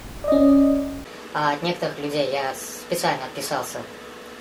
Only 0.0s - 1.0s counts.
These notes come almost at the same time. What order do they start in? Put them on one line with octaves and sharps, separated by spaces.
D5 D#5 C#4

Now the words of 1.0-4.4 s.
а от некоторых людей я специально отписался